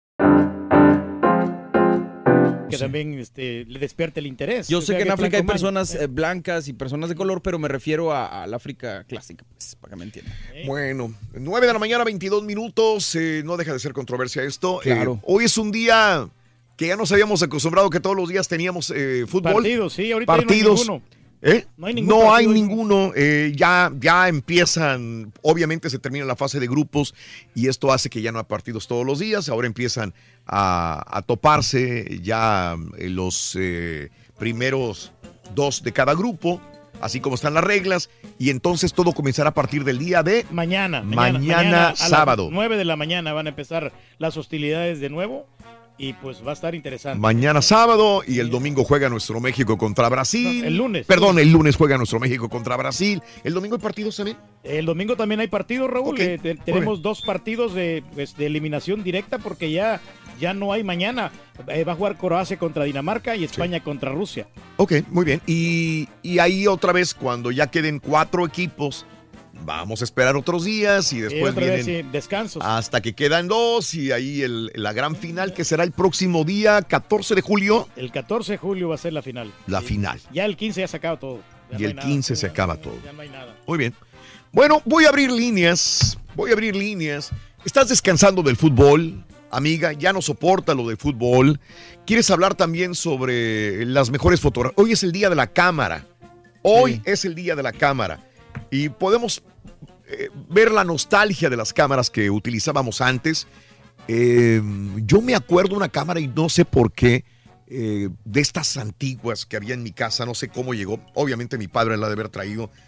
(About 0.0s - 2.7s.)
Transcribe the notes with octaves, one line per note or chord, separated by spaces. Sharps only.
F2 D3 G3 D4
F2 D3 G3 D4
F3 G#3 C4 F4
F3 G#3 C4 F4
C3 F3 B3 D4 G4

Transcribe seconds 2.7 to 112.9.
que sé. también este, le despierte el interés. Yo O sé que en África hay personas eh, blancas y personas de color, pero me refiero a- al África clásica, pues, para que me entiendan. Bueno, 9 de la mañana, 22 minutos. eh, no deja de ser controversia esto. Claro. Eh, hoy es un día que ya nos habíamos acostumbrado que todos los días teníamos eh, fútbol. Partidos, sí, ahorita no hay Partidos. ninguno. ¿Eh? No hay ningún No hay ninguno. eh, ya, ya empiezan, obviamente se termina la fase de grupos y esto hace que ya no hay partidos todos los días. Ahora empiezan a, a toparse ya eh, los eh, primeros dos de cada grupo, así como están las reglas. Y entonces todo comenzará a partir del día de Mañana. Mañana, a sábado. las 9 de la mañana van a empezar las hostilidades de nuevo y pues va a estar interesante. Mañana sábado y el domingo juega nuestro México contra Brasil. No, el lunes. Perdón, el lunes juega nuestro México contra Brasil. ¿El domingo hay partidos también? El domingo también hay partidos, Raúl. Eh, te- tenemos dos partidos de, pues, de eliminación directa porque ya, ya no hay mañana. Eh, va a jugar Croacia contra Dinamarca y España contra Rusia. Ok, muy bien. Y, y ahí otra vez, cuando ya queden cuatro equipos, vamos a esperar otros días y Y después vienen sí, descansos. hasta que quedan dos y ahí el- la gran final que será el próximo día 14 de julio, El 14 de julio va a ser la final. la final. Ya el 15 ya se acaba todo. Ya Y no el nada. 15 se acaba todo. Ya no hay nada. Muy bien. Bueno, voy a abrir líneas. Voy a abrir líneas. ¿Estás descansando del fútbol? Amiga, ya no soporta lo del fútbol. ¿Quieres hablar también sobre las mejores fotografías? Hoy es el día de la cámara. Hoy es el día de la cámara. Y podemos eh, ver la nostalgia de las cámaras que utilizábamos antes. Eh, yo me acuerdo una cámara y no sé por qué, eh, de estas antiguas que había en mi casa, no sé cómo llegó. Obviamente mi padre la de haber traído